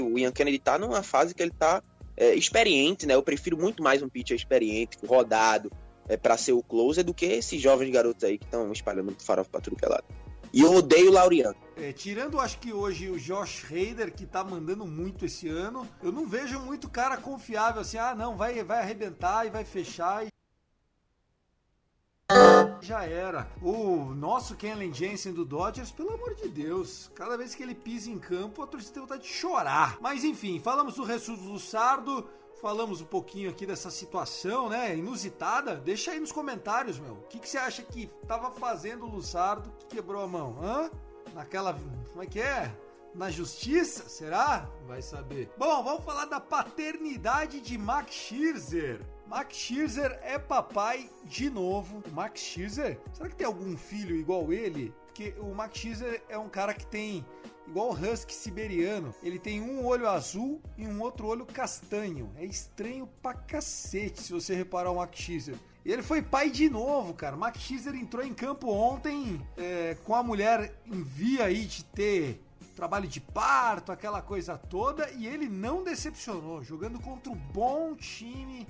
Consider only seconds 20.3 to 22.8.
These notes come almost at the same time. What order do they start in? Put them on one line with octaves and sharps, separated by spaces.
G3 B3 D3 F3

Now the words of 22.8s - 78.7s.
já era. O nosso Kenley Jensen do Dodgers, pelo amor de Deus, cada vez que ele pisa em campo, a torcida tem vontade de chorar. Mas enfim, falamos do Jesus Lussardo, falamos um pouquinho aqui dessa situação, né, inusitada. Deixa aí nos comentários, meu, o que, que você acha que tava fazendo o Lussardo que quebrou a mão, hã? Naquela, como é que é? Na justiça? Será? Vai saber. Bom, vamos falar da paternidade de Max Scherzer. Max Scherzer é papai de novo. O Max Scherzer? Será que tem algum filho igual ele? Porque o Max Scherzer é um cara que tem igual o husky siberiano. Ele tem um olho azul e um outro olho castanho. É estranho pra cacete se você reparar o Max Scherzer. E ele foi pai de novo, cara. O Max Scherzer entrou em campo ontem é, com a mulher em via aí de ter trabalho de parto, aquela coisa toda, e ele não decepcionou, jogando contra o bom time